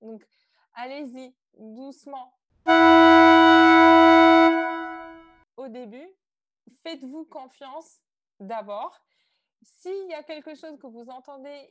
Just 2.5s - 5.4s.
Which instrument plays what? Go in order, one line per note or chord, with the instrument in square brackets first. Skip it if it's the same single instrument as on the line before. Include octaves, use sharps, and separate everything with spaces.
[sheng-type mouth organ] E4 F#5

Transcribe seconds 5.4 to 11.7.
au début. Faites-vous confiance d'abord. S'il y a quelque chose que vous entendez